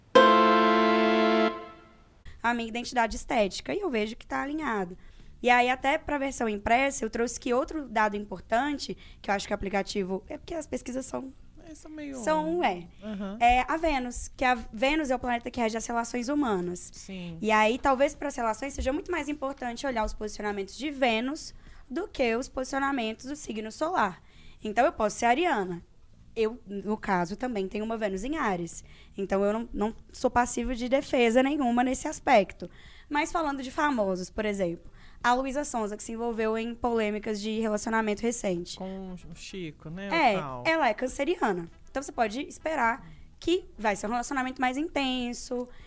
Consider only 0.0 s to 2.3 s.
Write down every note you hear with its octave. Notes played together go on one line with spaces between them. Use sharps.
A3 E4 F4 C5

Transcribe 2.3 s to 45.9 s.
a minha identidade estética. E eu vejo que tá alinhado. E aí, até para a versão impressa, eu trouxe que outro dado importante, que eu acho que o aplicativo. É porque as pesquisas são. É meio... São, é. Aham. É a Vênus, que a Vênus é o planeta que rege as relações humanas. Sim. E aí, talvez para as relações seja muito mais importante olhar os posicionamentos de Vênus do que os posicionamentos do signo solar. Então, eu posso ser ariana. Eu, no caso, também tenho uma Vênus em Ares. Então, eu não, não sou passivo de defesa nenhuma nesse aspecto. Mas falando de famosos, por exemplo, a Luísa Sonza, que se envolveu em polêmicas de relacionamento recente. Com o Chico, né? É, tal. ela é canceriana. Então você pode esperar que vai ser um relacionamento mais intenso.